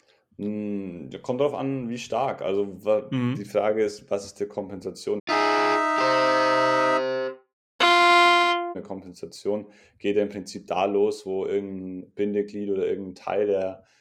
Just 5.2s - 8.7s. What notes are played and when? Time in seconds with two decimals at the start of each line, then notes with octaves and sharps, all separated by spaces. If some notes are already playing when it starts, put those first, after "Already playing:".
5.29 D#4 F4 G#4 E5
5.98 G4 C5
7.80 F4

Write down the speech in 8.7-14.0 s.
Eine Kompensation geht ja im Prinzip da los, wo irgendein Bindeglied oder irgendein Teil der,